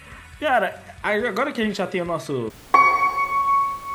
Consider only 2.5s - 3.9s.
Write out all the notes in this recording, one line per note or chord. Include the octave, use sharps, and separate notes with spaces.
C#6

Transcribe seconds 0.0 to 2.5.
Cara, agora que a gente já tem o nosso,